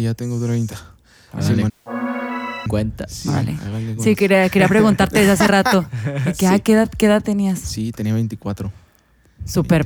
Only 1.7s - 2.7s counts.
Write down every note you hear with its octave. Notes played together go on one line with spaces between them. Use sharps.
A#2 B3 C#5
B5 E6 B6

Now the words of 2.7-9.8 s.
cuenta. Sí, Vale. Sí, quería, quería preguntarte desde hace rato. de que, Sí. ah, ¿qué, edad, ¿Qué edad tenías? Sí, tenía 24. Súper